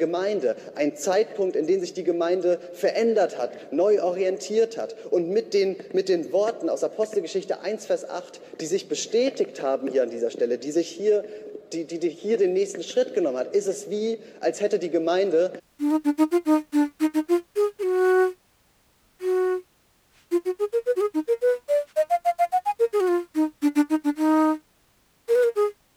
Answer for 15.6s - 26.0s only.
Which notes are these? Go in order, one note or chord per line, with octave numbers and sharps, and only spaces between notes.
D4
D#4
D4
D#4
F4
D#4
D4
D#4
D#4
F4
G#4
G#4
F#4
F#4
F4
F#4
G#4
A#4
B4
F#4
G#4
D#4
A#4
B4
D5
D#5
F5
F5
F5
F#5
G#5
A#4
G#4
F#4
F4
D#4
D4
D4
D#4
D4
D#4
A#4
B4
A#4
G#4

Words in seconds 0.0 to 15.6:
Gemeinde, ein Zeitpunkt, in dem sich die Gemeinde verändert hat, neu orientiert hat. Und mit den, mit den Worten aus Apostelgeschichte 1, Vers 8, die sich bestätigt haben hier an dieser Stelle, die sich hier die, die, die hier den nächsten Schritt genommen hat, ist es wie, als hätte die Gemeinde